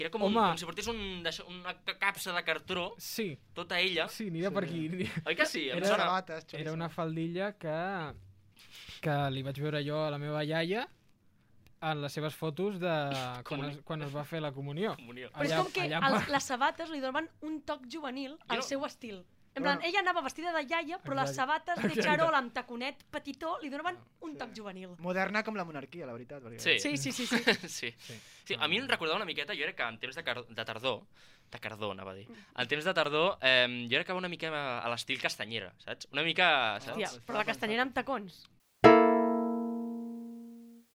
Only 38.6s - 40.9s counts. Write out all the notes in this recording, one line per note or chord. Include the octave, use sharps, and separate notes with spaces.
A#3 E4 A4